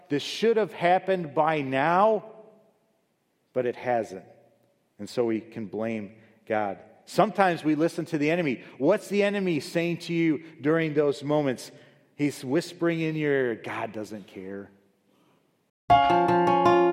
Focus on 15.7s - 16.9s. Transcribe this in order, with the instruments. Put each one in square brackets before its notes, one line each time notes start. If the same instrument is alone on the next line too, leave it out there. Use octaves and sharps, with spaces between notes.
[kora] C#4 [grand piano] F5
[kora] F3
F3
C#4
F4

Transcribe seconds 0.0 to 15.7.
This should have happened by now but it hasn't. And so we can blame God. Sometimes we listen to the enemy. What's the enemy saying to you during those moments? He's whispering in your ear, God doesn't care.